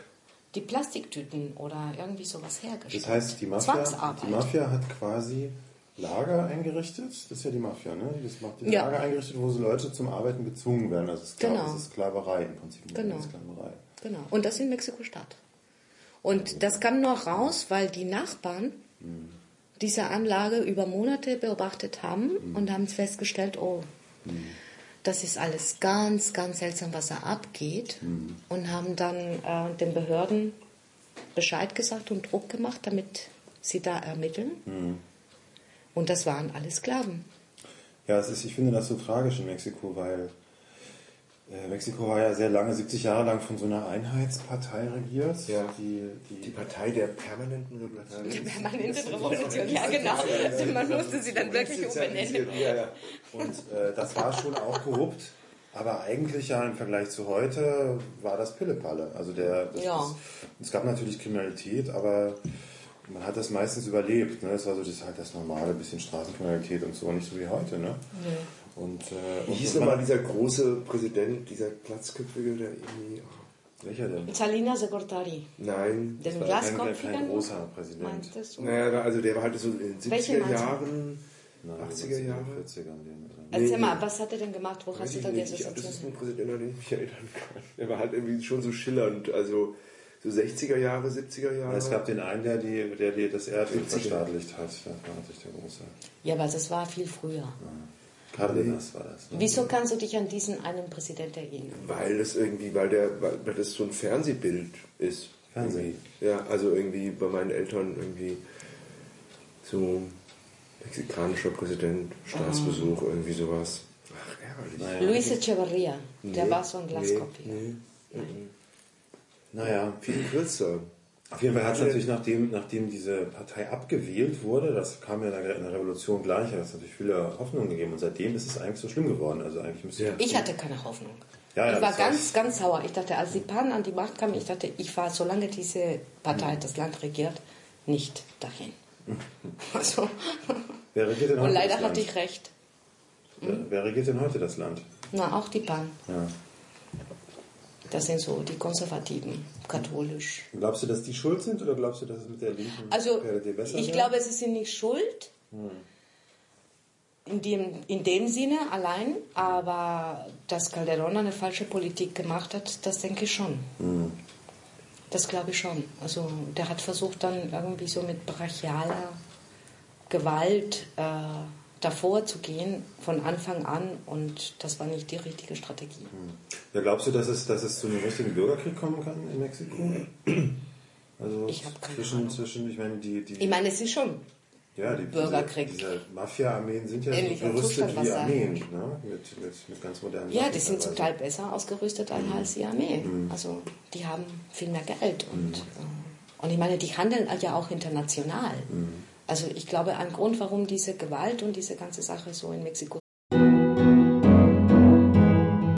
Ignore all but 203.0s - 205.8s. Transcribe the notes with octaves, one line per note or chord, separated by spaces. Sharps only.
E3 B3 F#4
E3 B3 F#4
F#2 C#3 G#3 B3 E4
F#2 C#3 G#3 B3 E4
G#2 E3 G#3
E3